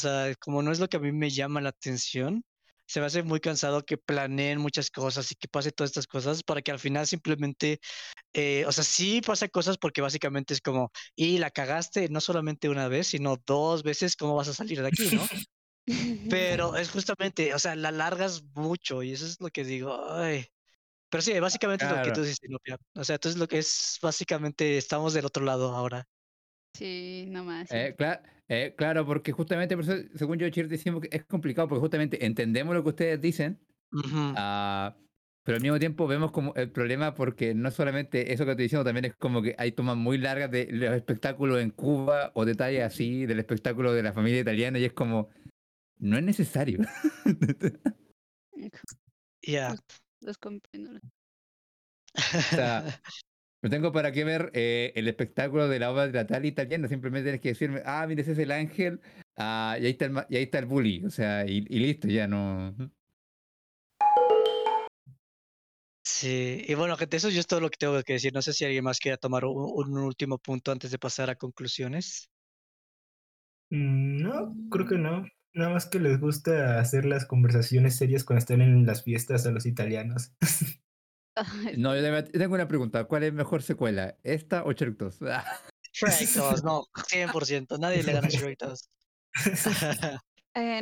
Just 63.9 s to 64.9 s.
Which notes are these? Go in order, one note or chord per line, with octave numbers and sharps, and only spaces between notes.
G#5
B4
A4
G7
A5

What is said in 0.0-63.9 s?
sea, como no es lo que a mí me llama la atención, se me hace muy cansado que planeen muchas cosas y que pase todas estas cosas para que al final simplemente, eh, o sea, sí pasa cosas porque básicamente es como, y la cagaste no solamente una vez, sino dos veces, ¿cómo vas a salir de aquí, no? Pero es justamente, o sea, la largas mucho y eso es lo que digo, ay. Pero sí, básicamente es lo que Claro. tú dices. O sea, entonces lo que es básicamente estamos del otro lado ahora. Sí, nomás. sí. Eh, cla- eh, claro, porque justamente, por eso, según yo, Chir, decimos que es complicado, porque justamente entendemos lo que ustedes dicen, Ujú. ah, pero al mismo tiempo vemos como el problema porque no solamente eso que estoy diciendo, también es como que hay tomas muy largas de los espectáculos en Cuba o detalles así del espectáculo de la familia italiana y es como, no es necesario. Ya. Los comprendo. O sea, no tengo para qué ver eh, el espectáculo de la obra teatral italiana, simplemente tienes que decirme, ah, mira, ese es el ángel, ah, y, ahí está el, y ahí está el bully, o sea, y, y listo, ya no...